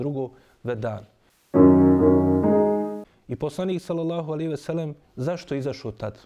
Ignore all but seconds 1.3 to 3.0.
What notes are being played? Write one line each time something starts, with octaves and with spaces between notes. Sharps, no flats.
F#2 D#3 F#3 C#4
F#2 D#3 F#3 C#4
G#3 D#4 G#4